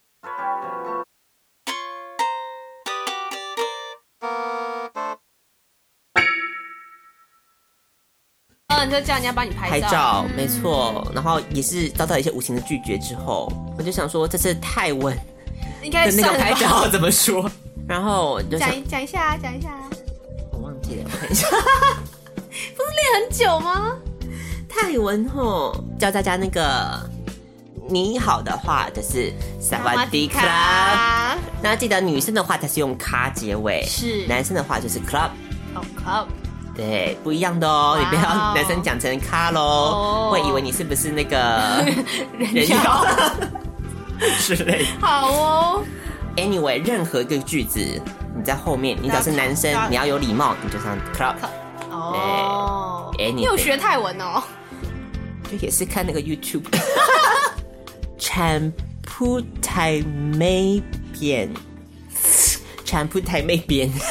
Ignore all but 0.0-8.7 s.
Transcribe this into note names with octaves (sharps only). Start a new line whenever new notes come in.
F4 A4 B4 C#5
G3 C#4 G4
B2 F3
A3 A4 C#6
F4 C#5 C6 C#6
C5 A#5
G4 B4 D5 D#6
F#4 G4 D6
G4 D5
A#4 C5 D5
A#3 B3 A#4
A3 D4 A4 C5
E6 G#6 A#6 C#7 D7 F7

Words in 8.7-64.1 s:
哦，你就叫人家帮你拍拍照，照，没错，然后也是遭到一些无情的拒绝之后，我就想说这次泰文应该的那个算了吧拍照怎 么说？然后我就想讲，一讲一下啊，讲一下啊，我忘记了，我看一下 练很久吗？泰文吼，教大家那个你好的话就是萨瓦迪卡，那记得女生的话才是用卡结尾，是。男生的话就是 club。哦 club，对，不一样的哦，你不要男生讲成卡喽，哦。会以为你是不是那个人 人妖。妖之类的。好哦，Anyway，任何一个句子 你在后面，你只要是男生，你要有礼貌，你就上 club，哦，哎你有学泰文哦？就也是看那个 YouTube。产铺台妹边，产铺台妹边，